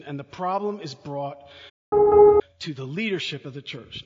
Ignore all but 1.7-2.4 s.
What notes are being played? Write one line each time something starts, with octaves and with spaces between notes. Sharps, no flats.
G#4
G#4